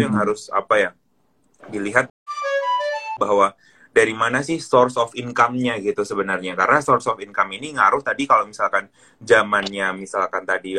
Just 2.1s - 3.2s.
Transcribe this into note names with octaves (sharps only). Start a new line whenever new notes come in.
D6
C#5
B5
D5
A5